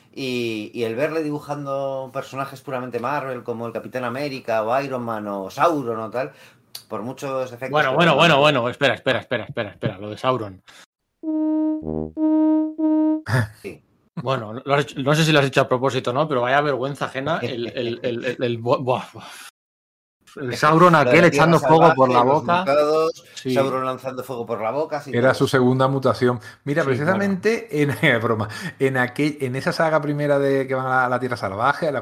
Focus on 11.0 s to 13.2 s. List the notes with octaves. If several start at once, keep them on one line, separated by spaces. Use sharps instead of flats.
D#4
D#2
D#4
D#4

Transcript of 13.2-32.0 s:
Sí. Bueno, lo has no sé si lo has hecho a propósito, ¿no? Pero vaya vergüenza ajena el, el, el, el, el- buah, buah. El Sauron de aquel echando fuego por la boca. Sí. Sauron lanzando fuego por la boca. Era todo su segunda mutación. Mira, Sí, precisamente en broma, en aquel, en esa saga primera de que van a la, Tierra Salvaje, a la